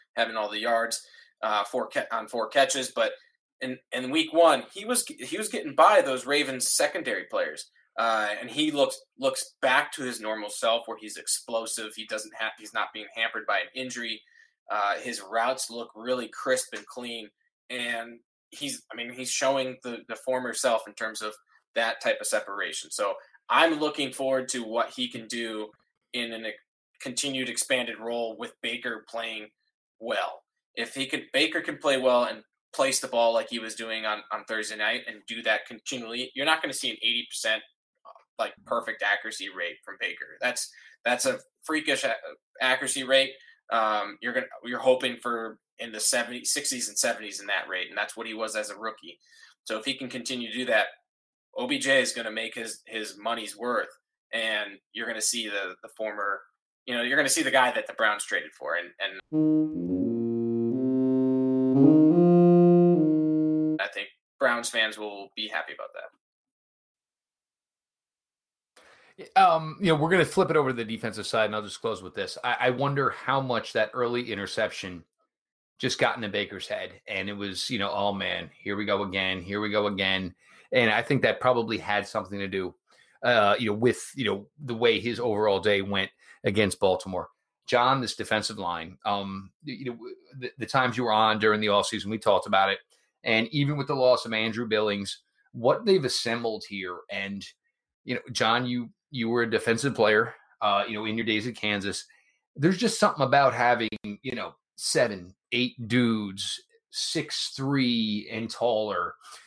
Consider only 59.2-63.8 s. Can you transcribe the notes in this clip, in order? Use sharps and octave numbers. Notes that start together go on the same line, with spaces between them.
D#3
F2
F#2
A#2
C3
C#3
D#3
F3
D#3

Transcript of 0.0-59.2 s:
having all the yards uh, four on four catches. But in, in week one, he was he was getting by those Ravens secondary players. Uh, and he looks looks back to his normal self where he's explosive. He doesn't have he's not being hampered by an injury. Uh, his routes look really crisp and clean, and he's I mean he's showing the the former self in terms of that type of separation. So I'm looking forward to what he can do in an continued expanded role with Baker playing well. If he could, Baker can play well and place the ball like he was doing on, on Thursday night and do that continually, you're not going to see an 80% like perfect accuracy rate from Baker. That's that's a freakish accuracy rate. Um, you're gonna you're hoping for in the 70s, 60s, and 70s in that rate, and that's what he was as a rookie. So if he can continue to do that, OBJ is going to make his his money's worth, and you're going to see the the former, you know, you're going to see the guy that the Browns traded for, and and